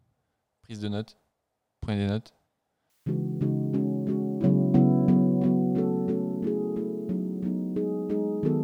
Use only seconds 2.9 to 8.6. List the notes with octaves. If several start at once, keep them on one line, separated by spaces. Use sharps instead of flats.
C#3 E3 G#3 D#4 F#4
C#3 E3 G#3 D#4 F#4
G#3 C#4 F#4
G#3 C#4 F#4
C#3 F#3 B3 E4
C#3 F#3 B3 E4
F#3 B3 F#4
F#3 B3 F#4
A3 C#4 F#4 A4
A3 C#4 F#4 A4
A3 E4 G#4
A3 E4 G#4
F#3 B3 D#4
F#3 B3 D#4
G#3 D#4 G#4
G#3 D#4 G#4
D#3 F#3 B3 F#4 A4